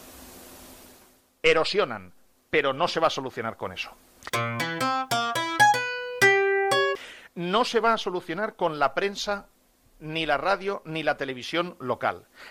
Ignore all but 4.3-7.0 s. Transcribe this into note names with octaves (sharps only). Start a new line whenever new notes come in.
A#2
E3
C4
A#3
E4
G#5
B4
G4
C#5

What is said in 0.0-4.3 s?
erosionan, pero no se va a solucionar con eso.